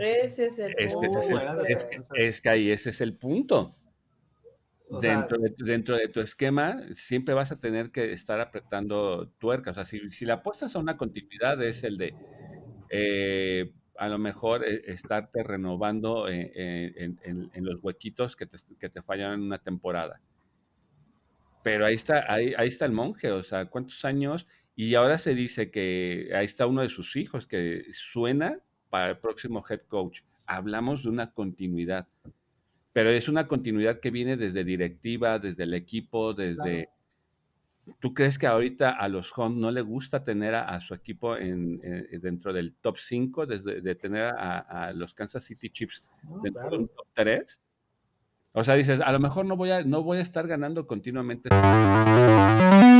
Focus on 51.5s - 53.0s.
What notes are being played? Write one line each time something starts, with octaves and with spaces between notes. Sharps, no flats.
G2
G2
A2
G2
A2
A2
B2
A2
G2
A2
F#3
G3
B3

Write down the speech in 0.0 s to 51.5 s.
Ese es el punto. Es, que ahí ese es el punto. Dentro de, dentro de, tu esquema, siempre vas a tener que estar apretando tuercas. O sea, si, la apuestas a una continuidad, es el de eh, a lo mejor eh, estarte renovando eh, en, los huequitos que te, que te fallan en una temporada. Pero ahí está, ahí, ahí está el monje, o sea, ¿cuántos años? Y ahora se dice que ahí está uno de sus hijos que suena para el próximo head coach. Hablamos de una continuidad, pero es una continuidad que viene desde directiva, desde el equipo, desde... ¿Tú crees que ahorita a los Hunt no le gusta tener a, su equipo en, dentro del top 5, desde de tener a, los Kansas City Chiefs dentro del top 3? O sea, dices, a lo mejor no voy a, no voy a estar ganando continuamente